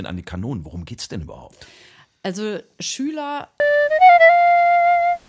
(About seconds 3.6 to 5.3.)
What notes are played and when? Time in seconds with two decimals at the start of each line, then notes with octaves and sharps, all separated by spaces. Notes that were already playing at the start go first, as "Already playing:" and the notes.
Already playing: D5
3.89 D#5
4.00 F#5
4.09 F5
4.19 E5
4.29 F5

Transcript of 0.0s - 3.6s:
an die Kanonen. Worum geht's denn überhaupt? Also Schüler